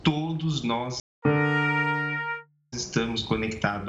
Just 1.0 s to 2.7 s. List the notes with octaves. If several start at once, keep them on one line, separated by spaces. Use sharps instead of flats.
D3 A#4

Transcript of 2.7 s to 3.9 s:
estamos conectados